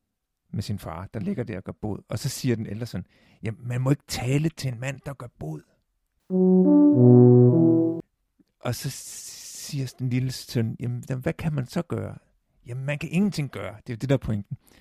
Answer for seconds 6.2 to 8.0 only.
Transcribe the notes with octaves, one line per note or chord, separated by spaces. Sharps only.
F#3
D4
B2
E3